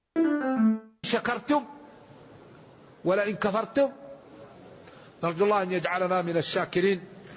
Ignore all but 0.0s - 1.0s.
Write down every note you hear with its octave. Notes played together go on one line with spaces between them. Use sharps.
E4
D4
C4
A3